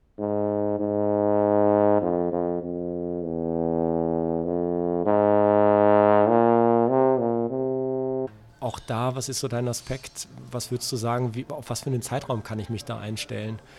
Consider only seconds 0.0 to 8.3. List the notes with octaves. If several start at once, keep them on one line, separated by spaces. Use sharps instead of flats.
G#2
G#2
F2
F2
F2
E2
F2
G#2
A#2
C3
A#2
C3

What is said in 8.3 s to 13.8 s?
Auch da, was ist so dein Aspekt? Was würdest du sagen, wie, auf was für einen Zeitraum kann ich mich da einstellen?